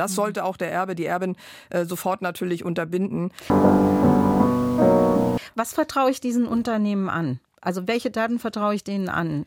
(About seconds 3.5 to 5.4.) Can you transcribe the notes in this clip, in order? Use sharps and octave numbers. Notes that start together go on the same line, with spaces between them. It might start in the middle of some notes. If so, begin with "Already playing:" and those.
Already playing: G1 F#2 D3 G3 B3
G1
F#2 D3 G3 B3
B2
F#3 A#3 D#4
B2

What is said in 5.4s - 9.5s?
Was vertraue ich diesen Unternehmen an? Also welche Daten vertraue ich denen an?